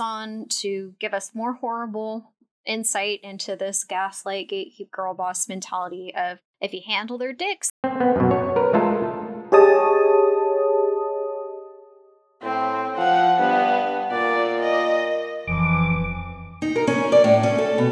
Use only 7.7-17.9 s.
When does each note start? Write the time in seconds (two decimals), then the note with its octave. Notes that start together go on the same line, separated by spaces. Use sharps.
7.84 C4
8.00 B3
8.16 F#2 B2
8.31 C#5
8.56 A#4 B4
8.73 G#3 A3 F4 A4
9.52 G4 G#4 C#5 D#5 A5 D#6
12.42 A2 C4
12.98 F3 F#5
13.39 G2 B3
14.12 A#2 D5
14.61 D#5
15.47 D#1 F2 E3 F3 D6
16.62 D#4
16.76 A#4
16.87 C#4
17.12 D5
17.24 A2
17.43 C#4
17.58 A4
17.78 B2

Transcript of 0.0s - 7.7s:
on to give us more horrible insight into this gaslight gatekeep girl boss mentality of if you handle their dicks,